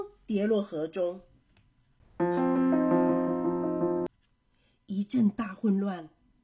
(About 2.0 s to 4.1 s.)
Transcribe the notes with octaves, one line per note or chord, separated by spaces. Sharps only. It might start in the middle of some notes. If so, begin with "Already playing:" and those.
F3
C4
C4
D#4
F3
F3
F3
F3
D#4
F3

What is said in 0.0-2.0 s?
跌落河中。